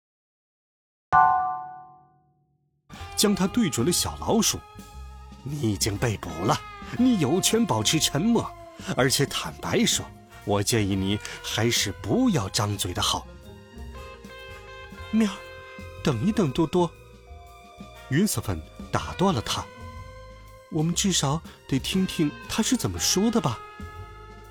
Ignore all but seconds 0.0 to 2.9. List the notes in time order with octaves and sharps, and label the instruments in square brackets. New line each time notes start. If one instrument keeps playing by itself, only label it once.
[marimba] F#5 G5 A5 C6 D6 F#6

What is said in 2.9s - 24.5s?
将它对准了小老鼠。你已经被捕了。你有权保持沉默，而且坦白说，我建议你还是不要张嘴的好。喵，等一等，多多。约瑟芬打断了他，我们至少得听听他是怎么说的吧。